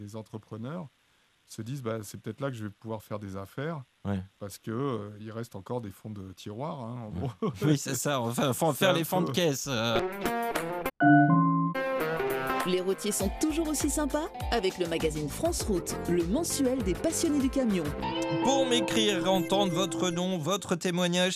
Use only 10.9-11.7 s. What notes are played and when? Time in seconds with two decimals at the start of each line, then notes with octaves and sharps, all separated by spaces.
11.00 D3 D4 F5 F#6
11.28 E3 C#4 C6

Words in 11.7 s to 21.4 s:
Les routiers sont toujours aussi sympas avec le magazine France Route, le mensuel des passionnés du camion. Pour m'écrire, entendre votre nom, votre témoignage,